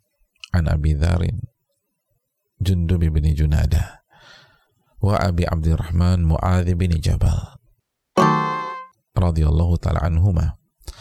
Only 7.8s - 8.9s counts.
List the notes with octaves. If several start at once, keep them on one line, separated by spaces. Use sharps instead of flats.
D#3 F#3 A3 F#4 G4 A4 C5